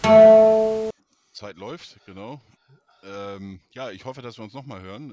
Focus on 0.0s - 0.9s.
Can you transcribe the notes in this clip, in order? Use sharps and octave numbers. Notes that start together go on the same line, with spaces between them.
A3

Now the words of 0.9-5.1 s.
Zeit läuft, genau. Ähm, ja, ich hoffe, dass wir uns nochmal hören.